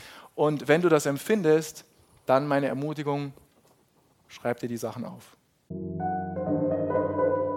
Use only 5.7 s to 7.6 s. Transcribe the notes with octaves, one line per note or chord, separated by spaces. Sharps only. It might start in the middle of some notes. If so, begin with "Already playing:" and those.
Already playing: F#2 E3
F#5
C5
G2 D#3 D#5
D#5
B4
C5
B4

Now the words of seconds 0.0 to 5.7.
Und wenn du das empfindest, dann meine Ermutigung, schreib dir die Sachen auf.